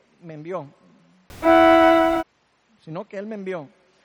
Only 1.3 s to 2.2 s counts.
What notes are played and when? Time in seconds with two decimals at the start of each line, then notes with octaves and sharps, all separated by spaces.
1.43 E4 F#5